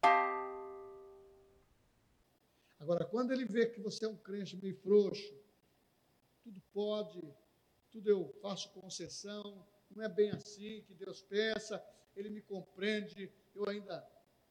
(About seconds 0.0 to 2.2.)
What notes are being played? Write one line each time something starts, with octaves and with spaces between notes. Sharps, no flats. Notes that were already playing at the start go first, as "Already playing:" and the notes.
C4 G4 D#5 F5 A5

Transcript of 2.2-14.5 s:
Agora, quando ele vê que você é um crente meio frouxo, tudo pode, tudo eu faço concessão, não é bem assim que Deus pensa, ele me compreende, eu ainda,